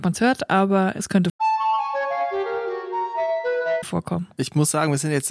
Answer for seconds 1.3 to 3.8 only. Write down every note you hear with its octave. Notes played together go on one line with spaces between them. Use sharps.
A5
C#6
G#5
C#5
F5
G4
A#4
F#4
A#5
E5
B4
E5